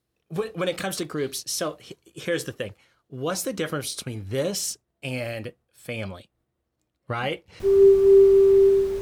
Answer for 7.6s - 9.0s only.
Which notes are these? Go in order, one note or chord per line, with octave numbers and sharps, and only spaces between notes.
G4